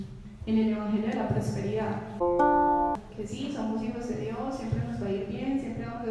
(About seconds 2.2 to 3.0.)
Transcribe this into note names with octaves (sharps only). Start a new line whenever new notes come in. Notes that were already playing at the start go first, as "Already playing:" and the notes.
Already playing: F3
D4